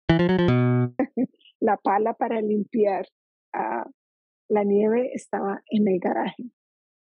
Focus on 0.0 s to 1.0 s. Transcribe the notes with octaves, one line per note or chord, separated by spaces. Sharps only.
E3
F3
F#3
F3
B2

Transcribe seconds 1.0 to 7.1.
la pala para limpiar ah, la nieve estaba en el garaje.